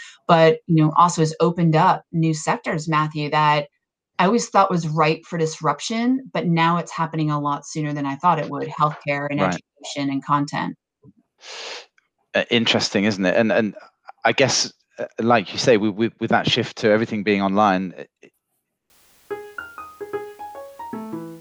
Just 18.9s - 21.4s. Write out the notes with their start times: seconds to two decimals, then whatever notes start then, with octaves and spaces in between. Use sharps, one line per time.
19.31 G#4
19.58 F6
19.78 D#6
20.01 G#4
20.13 G#4
20.39 G#5
20.55 C#5
20.79 A#5
20.93 A3
21.12 E3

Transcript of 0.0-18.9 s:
but you know also has opened up new sectors, Matthew, that I always thought was ripe for disruption, but now it's happening a lot sooner than I thought it would. Healthcare and right. education and content. Uh, interesting, isn't it? And and I guess, uh, like you say, with, with that shift to everything being online,